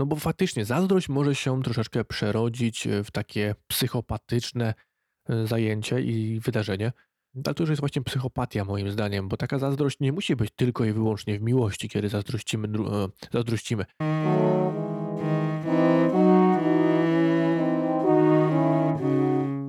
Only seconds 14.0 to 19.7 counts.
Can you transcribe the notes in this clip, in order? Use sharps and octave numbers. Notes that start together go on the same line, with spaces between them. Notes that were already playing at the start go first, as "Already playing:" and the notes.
Already playing: D#3
F#3 A3
E3 G#3
D#3
E3 C4 D#4
F#3 D#4 F#4
E3 D#4 F#4
C#4 E4
C4 D#4
D#3 D#4 F#4
C#4 E4
C#3 D#4 F#4